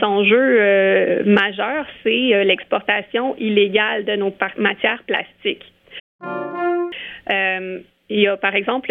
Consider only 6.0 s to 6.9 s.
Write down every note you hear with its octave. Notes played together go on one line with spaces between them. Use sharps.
D3 F#3 B3 D4 F4
F4